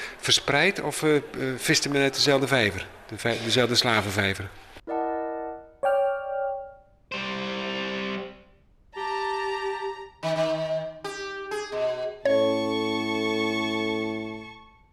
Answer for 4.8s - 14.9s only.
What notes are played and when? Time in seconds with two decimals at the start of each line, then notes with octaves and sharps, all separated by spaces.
4.87 E4 A#4 D5 D#5 F#5 A5
5.83 C#5 D5 G5 F6
7.12 G3 C5
8.97 G4 A5 A#5
10.23 D#3
10.36 D#3
11.04 G4
11.51 G#4
11.72 B2
12.25 A2 C#4 A4 C#5 A5 C#6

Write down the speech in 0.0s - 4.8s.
verspreid of visten men uit dezelfde vijver? De dezelfde slavenvijver?